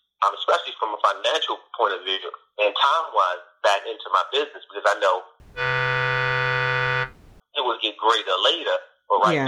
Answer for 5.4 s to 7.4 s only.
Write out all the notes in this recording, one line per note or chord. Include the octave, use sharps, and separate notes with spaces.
C3 B4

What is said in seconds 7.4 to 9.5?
it will get greater later. But right yeah.